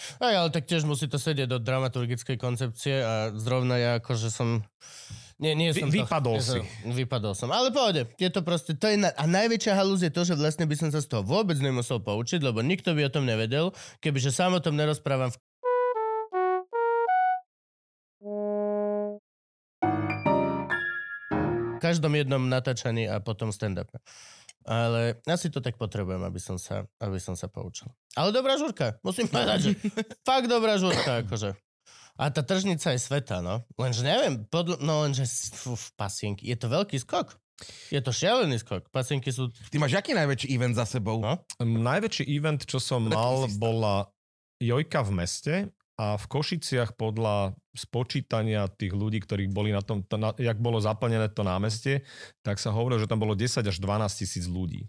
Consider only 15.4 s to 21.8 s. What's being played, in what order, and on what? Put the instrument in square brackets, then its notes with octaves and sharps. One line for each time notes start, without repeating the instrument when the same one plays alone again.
[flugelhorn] B4
A4
F#4
A#4
F#5
[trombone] G#3
[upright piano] G#1 A2 D#3 F#5
D7
F2 C#3 G3 D5 D#5 A#5
F6 G#6 A6
F1 D#2 G#3
A#1 A#2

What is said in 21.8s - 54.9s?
každom jednom natáčaní a potom stand-up. Ale asi to tak potrebujem, aby som sa, aby som sa poučil. Ale dobrá žurka, musím povedať, že fakt dobrá žurka, akože. A tá tržnica je sveta, no. Lenže neviem, podľa, no lenže fú, pasienky, je to veľký skok. Je to šialený skok. Pasienky sú... Ty máš aký najväčší event za sebou? No. Najväčší event, čo som mal, si bola Jojka v meste a v Košiciach podľa spočítania tých ľudí, ktorí boli na tom, to, na, jak bolo zaplnené to námestie, tak sa hovorilo, že tam bolo 10 až 12 tisíc ľudí.